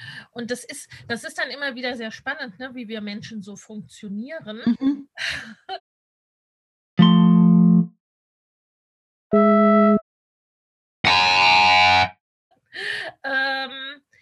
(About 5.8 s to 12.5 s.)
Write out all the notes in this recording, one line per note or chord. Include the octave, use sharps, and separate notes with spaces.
F3 A3 C6
G#3 E5
F#5 G#5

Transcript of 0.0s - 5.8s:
Und das ist, das ist dann immer wieder sehr spannend, ne, wie wir Menschen so funktionieren, mhm.